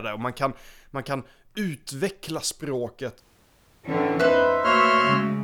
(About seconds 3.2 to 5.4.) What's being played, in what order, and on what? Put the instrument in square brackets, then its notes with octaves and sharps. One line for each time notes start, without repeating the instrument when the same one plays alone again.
[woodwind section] A2 D3 [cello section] E3 C#4 D4
[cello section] E2 D#4 [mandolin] B4 C5 [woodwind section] E5
[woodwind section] A3 A#3 F#4 [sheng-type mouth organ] C#5 C6 F6 [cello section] E5
[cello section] C#3 G#3